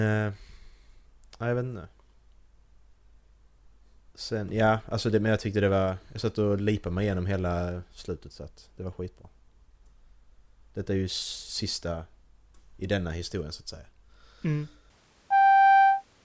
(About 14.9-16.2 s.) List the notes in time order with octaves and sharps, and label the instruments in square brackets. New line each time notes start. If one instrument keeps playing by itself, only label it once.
[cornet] G5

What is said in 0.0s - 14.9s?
Eh, jag vet inte. Sen, ja, alltså det, men jag tyckte det var... Jag satt och lipade mig igenom hela slutet så att det var skitbra. Detta är ju sista i denna historien så att säga. Mm.